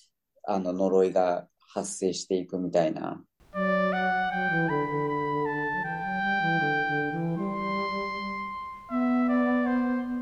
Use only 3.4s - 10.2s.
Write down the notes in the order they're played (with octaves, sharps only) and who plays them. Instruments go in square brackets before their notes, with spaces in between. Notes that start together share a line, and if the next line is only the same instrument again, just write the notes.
[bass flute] F#3 [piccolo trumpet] D5
[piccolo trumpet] F#5
[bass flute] F#3 [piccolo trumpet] G5
[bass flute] E3
[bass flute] D3 [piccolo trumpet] B5
[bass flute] D3
[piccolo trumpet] B5
A5
[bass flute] F#3
[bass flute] E3 [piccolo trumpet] G5
[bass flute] F#3
G3
E3
D3
D3
E3
[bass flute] G3 [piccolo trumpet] C6
[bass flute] B3 [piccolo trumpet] E5
[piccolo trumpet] D5
C5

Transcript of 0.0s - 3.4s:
あの、呪いが発生していくみたいな、